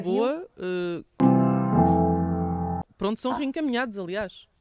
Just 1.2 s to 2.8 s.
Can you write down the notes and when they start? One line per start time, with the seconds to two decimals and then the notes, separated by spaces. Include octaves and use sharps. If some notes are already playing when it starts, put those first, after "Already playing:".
Already playing: C3 E3 G3 C4 F4
1.73 F2 E3 A3